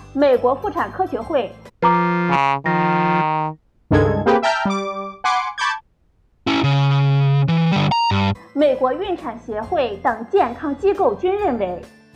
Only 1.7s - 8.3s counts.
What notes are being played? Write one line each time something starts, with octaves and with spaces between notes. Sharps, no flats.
F3 B4 A#5 D6
C#3
D#3 F3 A#6
C#2 G2 D#3 G#3 A4 G#6
A#3 C4 G4 G#4 B4
E5 G5 A5 A#5 F6 G6
G3 D6
F#5 G#5 B5 C6 D6 C#7
A5 B5 C#6 D6 G6 G#6
C#4 E4
C#3
E3
D3 G3
A#5
G2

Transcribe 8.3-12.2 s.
美国孕产协会等健康机构均认为，